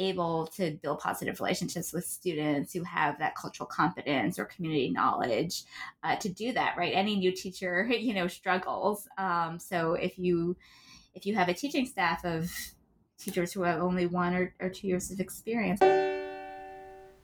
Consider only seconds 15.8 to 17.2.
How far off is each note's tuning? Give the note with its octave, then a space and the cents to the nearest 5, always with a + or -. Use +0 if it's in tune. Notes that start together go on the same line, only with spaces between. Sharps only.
D4 +0 G4 -45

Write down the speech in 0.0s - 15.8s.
able to build positive relationships with students who have that cultural competence or community knowledge uh, to do that right? Any new teacher you know struggles. Um, so if you if you have a teaching staff of teachers who have only one or, or two years of experience